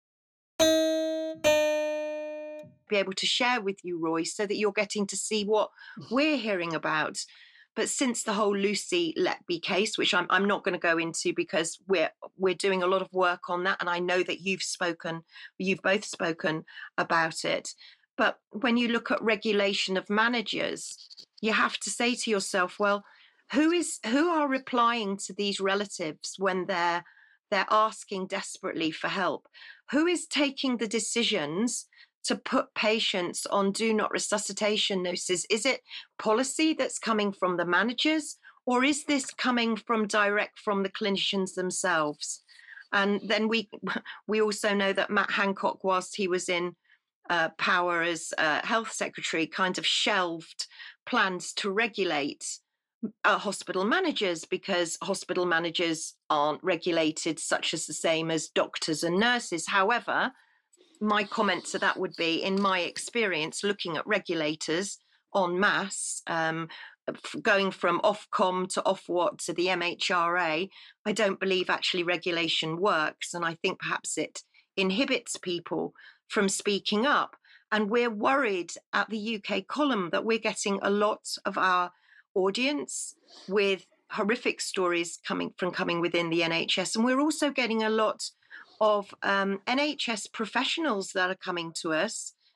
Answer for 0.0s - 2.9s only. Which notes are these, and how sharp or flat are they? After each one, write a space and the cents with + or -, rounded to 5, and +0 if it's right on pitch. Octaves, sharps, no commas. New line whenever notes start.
D#4 +40
D#4 -45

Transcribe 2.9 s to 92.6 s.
be able to share with you roy so that you're getting to see what we're hearing about but since the whole Lucy Letby case, which I'm, I'm not going to go into because we're we're doing a lot of work on that, and I know that you've spoken, you've both spoken about it. But when you look at regulation of managers, you have to say to yourself, well, who is who are replying to these relatives when they're they're asking desperately for help? Who is taking the decisions to put patients on do not resuscitation notices? Is it policy that's coming from the managers, or is this coming from direct from the clinicians themselves? And then we we also know that Matt Hancock, whilst he was in uh, power as uh, health secretary, kind of shelved plans to regulate uh, hospital managers because hospital managers aren't regulated such as the same as doctors and nurses. However, my comment to that would be in my experience looking at regulators en masse, um, going from Ofcom to Ofwat to the MHRA, I don't believe actually regulation works. And I think perhaps it inhibits people from speaking up. And we're worried at the UK column that we're getting a lot of our audience with horrific stories coming from coming within the NHS. And we're also getting a lot of um, NHS professionals that are coming to us